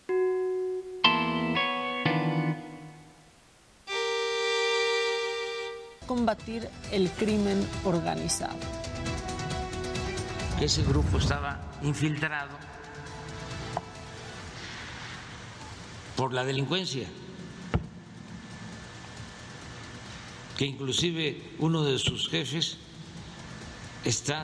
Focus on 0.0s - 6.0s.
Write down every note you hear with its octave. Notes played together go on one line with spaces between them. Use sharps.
F#4
E2 A#3 E4 A5 C6
B3 C#5
D#3 E3 B3 D4 F4
G4 A#4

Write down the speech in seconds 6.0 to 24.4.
combatir el crimen organizado. Ese grupo estaba infiltrado por la delincuencia, que inclusive uno de sus jefes está